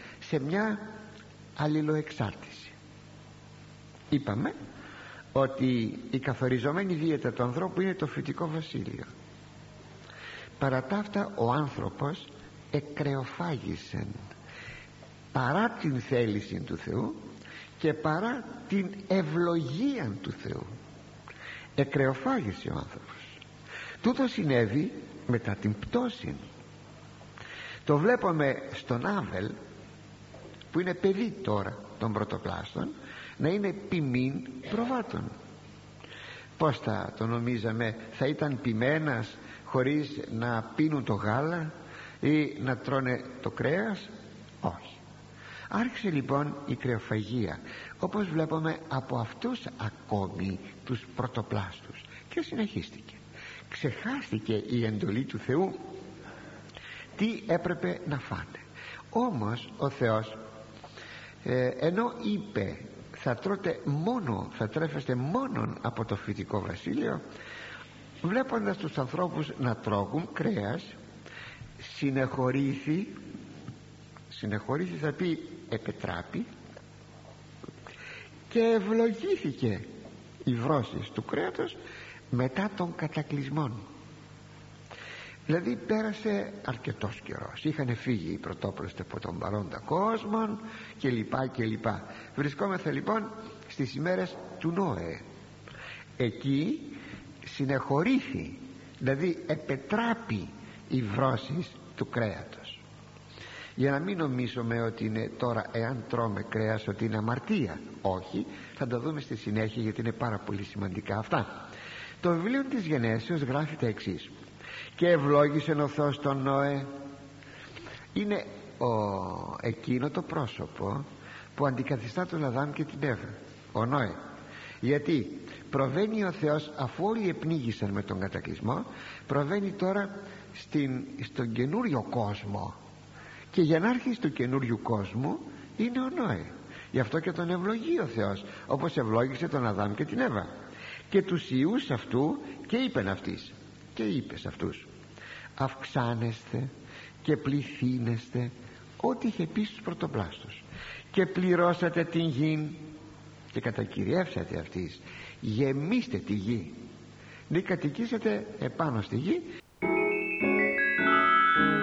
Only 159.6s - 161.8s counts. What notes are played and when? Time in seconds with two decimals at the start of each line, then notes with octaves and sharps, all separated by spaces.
159.82 F#3 A3 E4 G#4 C#7
159.97 D#7
160.12 E7
160.22 E7
160.31 D#7
160.40 G#3 C#4 F#4 C#5 C#7
160.59 B6
160.78 G#6
160.98 F#3 A3 C#4 F#6
161.07 E6
161.12 D#6
161.27 E6
161.41 F#6
161.55 D#3 G#3 C#4 G#6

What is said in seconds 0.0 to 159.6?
σε μια αλληλοεξάρτηση. Είπαμε ότι η καθοριζομένη δίαιτα του ανθρώπου είναι το φυτικό βασίλειο. Παρά τα αυτά ο άνθρωπος εκρεοφάγησε παρά την θέληση του Θεού και παρά την ευλογία του Θεού. Εκρεοφάγησε ο άνθρωπος. Τούτο συνέβη μετά την πτώση. Το βλέπουμε στον Άβελ που είναι παιδί τώρα των πρωτοπλάστων να είναι ποιμήν προβάτων. Πως θα το νομίζαμε θα ήταν ποιμένας χωρίς να πίνουν το γάλα ή να τρώνε το κρέας; Όχι. Άρχισε λοιπόν η κρεοφαγία όπως βλέπουμε από αυτούς ακόμη τους πρωτοπλάστους. Και συνεχίστηκε. Ξεχάστηκε η εντολή του Θεού. Τι έπρεπε να φάνε. Όμως ο Θεός ε, ενώ είπε θα τρώτε μόνο θα τρέφεστε μόνον από το φυτικό βασίλειο βλέποντας τους ανθρώπους να τρώγουν κρέας συνεχωρήθη συνεχωρήθη θα πει επετράπη και ευλογήθηκε η βρώση του κρέατος μετά των κατακλυσμών δηλαδή πέρασε αρκετός καιρός. Είχαν φύγει οι πρωτόπλωστοι από τον παρόντα κόσμο και λοιπά και λοιπά. Βρισκόμεθα λοιπόν στις ημέρες του Νόε. Εκεί συνεχωρήθη δηλαδή επετράπη η βρώση του κρέατος. Για να μην νομίζουμε ότι είναι τώρα εάν τρώμε κρέας ότι είναι αμαρτία. Όχι θα τα δούμε στη συνέχεια γιατί είναι πάρα πολύ σημαντικά αυτά. Το βιβλίο της Γενέσεως γράφει τα εξής και ευλόγησε ο Θεός τον Νόε. Είναι ο, εκείνο το πρόσωπο που αντικαθιστά τον Αδάμ και την Εύα ο Νόε. Γιατί προβαίνει ο Θεός αφού όλοι επνίγησαν με τον κατακλυσμό προβαίνει τώρα στην, στον καινούριο κόσμο. Και για να έρθει στο καινούριο κόσμο είναι ο Νόε. Γι' αυτό και τον ευλογεί ο Θεός όπως ευλόγησε τον Αδάμ και την Εύα και τους ιούς αυτού και είπεν αυτής και είπε σε αυτούς αυξάνεστε και πληθύνεστε ό,τι είχε πει στους πρωτοπλάστους και πληρώσατε την γη και κατακυριεύσατε αυτής γεμίστε τη γη να κατοικήσετε επάνω στη γη